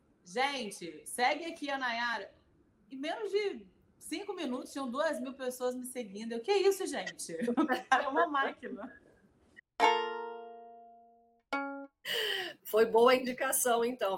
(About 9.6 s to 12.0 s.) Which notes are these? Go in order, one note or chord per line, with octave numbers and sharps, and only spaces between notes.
A#3 F4 A4 A#4
C#4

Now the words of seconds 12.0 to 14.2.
Foi boa a indicação, então.